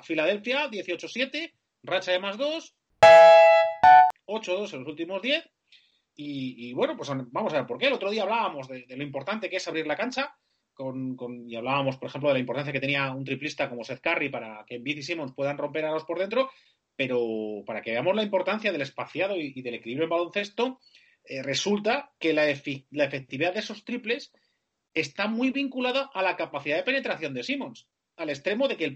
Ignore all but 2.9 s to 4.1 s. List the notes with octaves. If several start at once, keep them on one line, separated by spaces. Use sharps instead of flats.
E5 G#5
F#5 A5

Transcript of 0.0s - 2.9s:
Filadelfia, 18-7, racha de más 2,